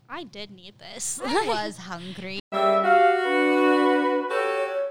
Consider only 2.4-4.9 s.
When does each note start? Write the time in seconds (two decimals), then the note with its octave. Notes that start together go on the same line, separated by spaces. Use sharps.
2.52 C#3 G3 A#3 E5
2.84 F#4 G4 F5
3.25 D4 B4
4.29 F#4 G4 A4 C#5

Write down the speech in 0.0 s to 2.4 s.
I did need this. I was hungry.